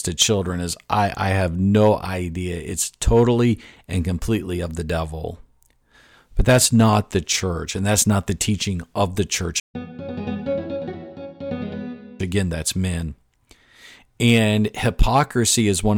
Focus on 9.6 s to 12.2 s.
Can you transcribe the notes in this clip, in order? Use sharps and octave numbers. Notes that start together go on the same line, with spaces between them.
B3
C#4
B3
G#3
B3
C#4
E4
C#4
B3
F#4
E4
C#4
C#4
B3
G#3
B3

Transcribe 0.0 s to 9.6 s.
to children is I, I have no idea. It's totally and completely of the devil. But that's not the church, and that's not the teaching of the church.